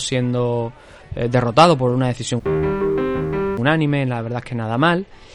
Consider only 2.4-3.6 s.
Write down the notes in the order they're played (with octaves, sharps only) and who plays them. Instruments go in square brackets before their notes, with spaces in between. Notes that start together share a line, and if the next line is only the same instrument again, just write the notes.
[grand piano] D#2 [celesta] G4
[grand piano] G3
[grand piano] D#3 [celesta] G4
[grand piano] C4
D#2
G3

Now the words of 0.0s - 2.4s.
siendo eh, derrotado por una decisión